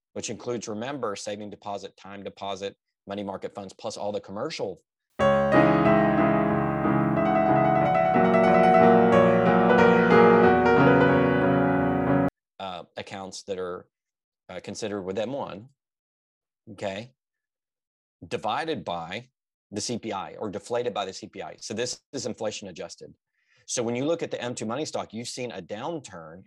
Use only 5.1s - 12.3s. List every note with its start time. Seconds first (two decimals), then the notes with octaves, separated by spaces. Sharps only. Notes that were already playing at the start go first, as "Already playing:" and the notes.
5.19 C#2 C#5
5.52 C#3 E3 G#3 D#4 D#5
5.85 C#2 E5
6.18 C#3 E3 G#3 D#4 E5
6.50 C#2
6.83 C#3 E3 G#3 D#4
7.16 C#2 E5
7.25 F#5
7.35 E5
7.46 C#3 E3 G#3 D#4 F#5
7.56 E5
7.65 F#5
7.75 E5
7.81 A#1 F#5
7.95 E5
8.05 F#5
8.14 A#2 F#3 A#3 E5
8.25 F#5
8.34 E5
8.43 A#1 F#5
8.54 E5
8.63 F#5
8.74 E5
8.80 A#2 F#3 A#3
9.12 A#1 C#5
9.46 A#2 F#3 A#3
9.69 B4
9.78 A#1 A#4
10.10 A#2 F#3 A#3 G#4
10.43 E2 F#4
10.66 A#4
10.76 C#3 F#3 C#4 A#4
10.87 B4
11.01 B4
11.09 E2 C#5
11.41 C#3 F#3 C#4
11.75 E2
12.07 C#3 F#3 C#4